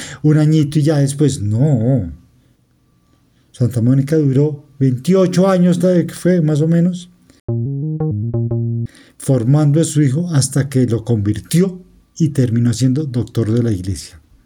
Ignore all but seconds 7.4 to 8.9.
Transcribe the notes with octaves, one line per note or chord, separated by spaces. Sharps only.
A#2
C#3
D#3
D#3
G#2
A#2
A#2
A#2